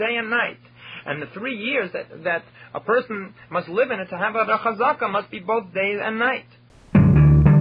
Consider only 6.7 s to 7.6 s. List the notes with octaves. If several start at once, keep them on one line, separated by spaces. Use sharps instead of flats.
A#1 F#2 D3 G#3
D2 D3 E3
D3 E3 G3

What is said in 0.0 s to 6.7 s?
day and night. And the three years that, that a person must live in it to have a chazaka must be both day and night.